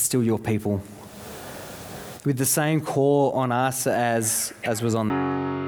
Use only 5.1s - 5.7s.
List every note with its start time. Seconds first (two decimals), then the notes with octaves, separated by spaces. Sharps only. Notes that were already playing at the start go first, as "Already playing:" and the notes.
Already playing: F#2 C#3 F#3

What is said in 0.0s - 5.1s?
still your people with the same call on us as, as was on